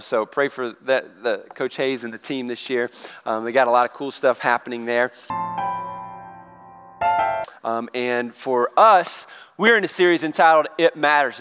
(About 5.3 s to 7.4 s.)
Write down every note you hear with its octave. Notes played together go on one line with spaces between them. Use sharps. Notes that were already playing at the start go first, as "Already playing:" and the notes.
Already playing: A2 F3 C4 A5 C6
G5 B5
F5 A5
E5 G5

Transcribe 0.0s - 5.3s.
So pray for that, the, Coach Hayes and the team this year. Um, they got a lot of cool stuff happening there.